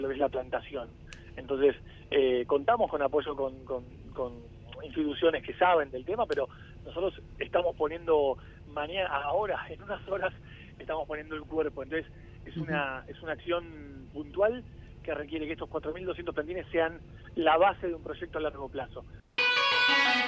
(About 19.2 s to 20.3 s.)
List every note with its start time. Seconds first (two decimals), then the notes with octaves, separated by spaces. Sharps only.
19.39 B4
19.56 C#5
19.72 B4
19.88 C#4
20.05 B3